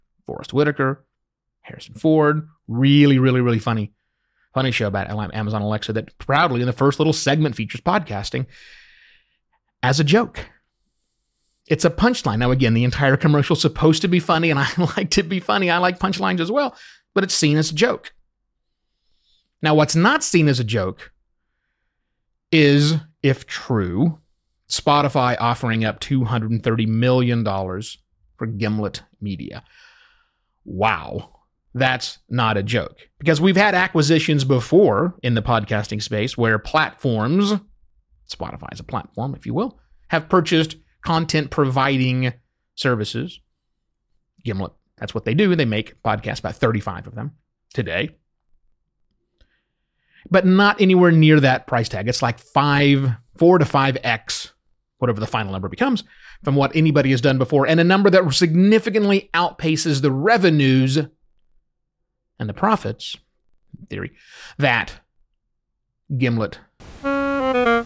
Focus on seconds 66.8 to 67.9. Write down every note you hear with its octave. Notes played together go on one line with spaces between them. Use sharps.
C#4
C4
B3
A#3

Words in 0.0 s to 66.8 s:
Forest Whitaker, Harrison Ford, really, really, really funny, funny show about Amazon Alexa that proudly in the first little segment features podcasting as a joke. It's a punchline. Now, again, the entire commercial is supposed to be funny, and I like to be funny. I like punchlines as well, but it's seen as a joke. Now, what's not seen as a joke is, if true, Spotify offering up $230 million for Gimlet Media. Wow. That's not a joke. Because we've had acquisitions before in the podcasting space where platforms, Spotify is a platform, if you will, have purchased content providing services. Gimlet, that's what they do. They make podcasts, about 35 of them today but not anywhere near that price tag. It's like five, four to five X, whatever the final number becomes, from what anybody has done before, and a number that significantly outpaces the revenues and the profits, in theory, that Gimlet